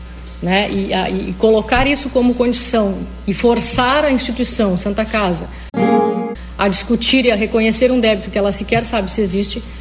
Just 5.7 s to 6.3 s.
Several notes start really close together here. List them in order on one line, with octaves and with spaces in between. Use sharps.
C#4 A#3 G#3 G#4